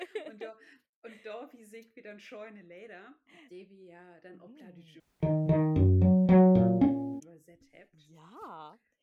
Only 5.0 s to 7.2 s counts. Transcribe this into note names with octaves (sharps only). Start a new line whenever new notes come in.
D#3
D#3
F#2
F#3
F#3
A#2
C#4